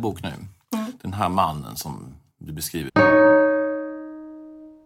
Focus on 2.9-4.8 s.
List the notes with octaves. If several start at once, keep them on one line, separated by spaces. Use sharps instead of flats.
D#4 C#5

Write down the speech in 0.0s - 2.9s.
bok nu. Den här mannen som du beskriver